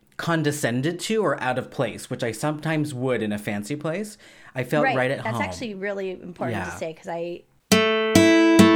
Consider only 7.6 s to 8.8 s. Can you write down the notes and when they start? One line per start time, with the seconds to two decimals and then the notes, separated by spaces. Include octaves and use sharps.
7.72 A3
8.15 E4
8.59 A3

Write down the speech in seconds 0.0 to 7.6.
condescended to or out of place, which I sometimes would in a fancy place. I felt right, at That's home. That's actually really important Yeah. to say because I